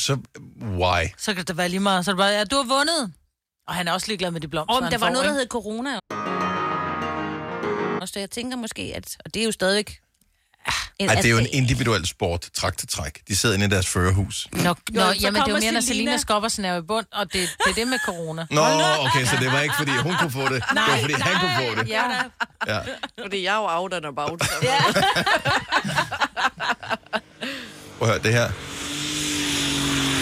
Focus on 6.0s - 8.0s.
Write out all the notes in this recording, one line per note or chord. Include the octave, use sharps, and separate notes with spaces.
G#2 D#5
F#3 C#4 G#4 F5
F#2 D#5
D#3 F#3
F2
D#3 A#3
D#3 F5
G#3 D#4
A#2
F3 A#3
G#2 G#4
D#3 F#3 A#3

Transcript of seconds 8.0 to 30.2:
også, så jeg tænker måske, at... Og det er jo stadig... Ej, det er jo en altså, individuel sport, traktortræk. De sidder inde i deres førerhus. Nå, nå jamen, det er jo mere, når Selina. Selina skal op og snæve i bund, og det, det er det med corona. Nå, okay, så det var ikke, fordi hun kunne få det. det var, fordi han kunne få det. Ja, Ja. Fordi jeg er jo out and about. Ja. Prøv at høre det her.